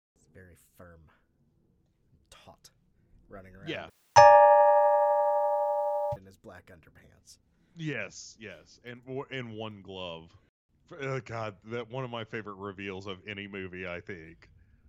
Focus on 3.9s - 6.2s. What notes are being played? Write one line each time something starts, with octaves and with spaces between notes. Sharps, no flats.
D5 G#5 A#5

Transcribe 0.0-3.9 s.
It's very firm, taut, running around Yeah.